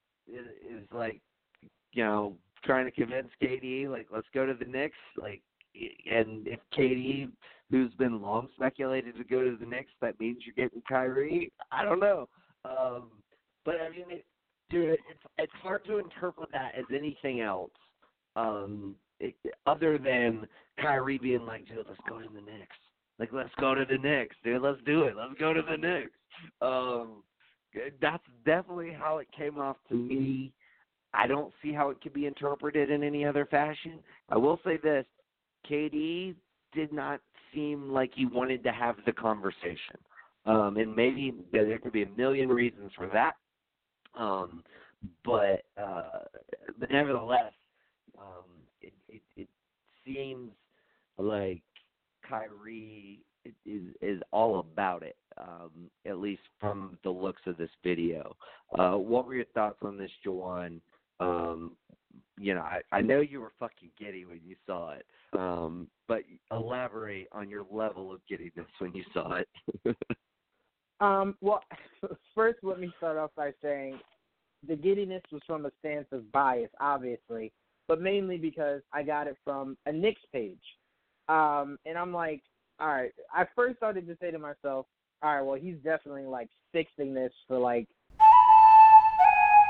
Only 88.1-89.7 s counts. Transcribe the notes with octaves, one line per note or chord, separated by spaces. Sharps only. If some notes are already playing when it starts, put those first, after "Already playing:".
A5
B5
A5
F#5
G#5